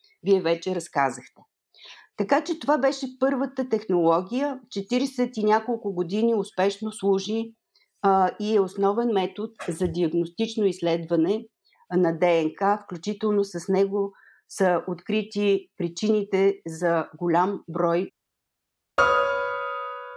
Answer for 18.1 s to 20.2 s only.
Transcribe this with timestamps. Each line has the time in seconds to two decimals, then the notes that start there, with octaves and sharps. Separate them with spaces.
18.98 B4 C#5 D#6 F6